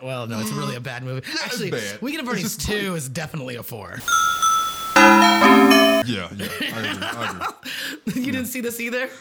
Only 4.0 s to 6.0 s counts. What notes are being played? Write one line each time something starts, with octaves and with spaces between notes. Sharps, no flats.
E6 F6
E6
G#3 D4 E4 B5 D#6 F6
F5 A5
A3 C4 C#4 G4
E5 D6 C#7 D#7